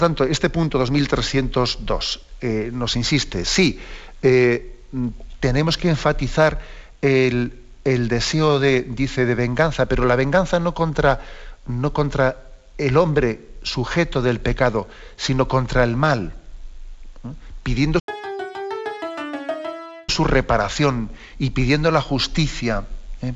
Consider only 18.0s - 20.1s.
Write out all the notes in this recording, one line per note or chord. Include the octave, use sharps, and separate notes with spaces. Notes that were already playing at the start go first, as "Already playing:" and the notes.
G#4
G4
F#4
G4
A4
G#4
E4
D4
C#4
D#4
E4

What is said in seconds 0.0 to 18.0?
tanto, este punto 2302 eh, nos insiste, sí, eh, tenemos que enfatizar el, el, deseo de, dice, de venganza, pero la venganza no contra, no contra el hombre sujeto del pecado, sino contra el mal, pidiendo